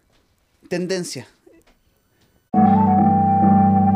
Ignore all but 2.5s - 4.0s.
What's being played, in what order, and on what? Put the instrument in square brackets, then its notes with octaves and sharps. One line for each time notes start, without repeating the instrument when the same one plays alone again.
[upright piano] G2 E3 A3 [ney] F#5
[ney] G5
A5
F#5
[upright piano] G2 E3 A3 [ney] G5
[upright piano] G2 E3 A3